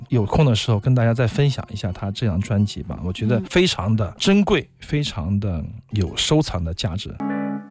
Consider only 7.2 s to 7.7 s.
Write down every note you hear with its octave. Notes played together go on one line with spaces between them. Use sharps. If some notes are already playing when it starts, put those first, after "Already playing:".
Already playing: D3 G#3 C#4
B4 D5